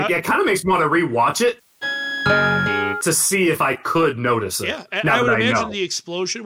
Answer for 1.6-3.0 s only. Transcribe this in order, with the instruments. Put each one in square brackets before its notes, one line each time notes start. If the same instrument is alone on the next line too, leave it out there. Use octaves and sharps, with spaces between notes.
[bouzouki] C#4 [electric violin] G#6
[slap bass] F#1 F#2 [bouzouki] G#4 D#5 [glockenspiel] F6
[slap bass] G2 [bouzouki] G#4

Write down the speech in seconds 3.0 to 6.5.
to see if I could notice it. Yeah, I would imagine the explosion